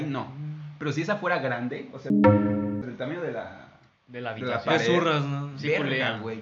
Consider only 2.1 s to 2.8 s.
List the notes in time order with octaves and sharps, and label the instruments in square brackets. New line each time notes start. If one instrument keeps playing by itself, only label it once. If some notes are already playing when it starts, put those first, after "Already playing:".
Already playing: [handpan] C3 G#3 D4
[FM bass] G#2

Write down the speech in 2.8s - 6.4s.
del tamaño de la... De la De habitación. Te pared. zurras, ¿no? Sí, Verga, güey,